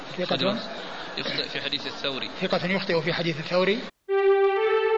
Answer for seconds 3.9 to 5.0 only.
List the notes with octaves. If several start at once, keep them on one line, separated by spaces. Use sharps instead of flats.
G4
A4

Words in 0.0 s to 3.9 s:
ثقة. يخطئ في حديث الثوري. ثقة يخطئ في حديث الثوري.